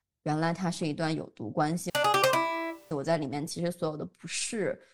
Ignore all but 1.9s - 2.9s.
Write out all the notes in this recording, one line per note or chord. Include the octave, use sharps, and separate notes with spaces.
D4
G#4
G4
C5
E4